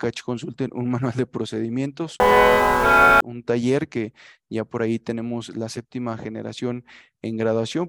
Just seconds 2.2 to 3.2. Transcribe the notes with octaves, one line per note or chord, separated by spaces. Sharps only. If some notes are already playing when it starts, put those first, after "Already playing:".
Already playing: B2 F#3 G#3 B3
A3 C#4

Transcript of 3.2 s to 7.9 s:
un taller que ya por ahí tenemos la séptima generación en graduación.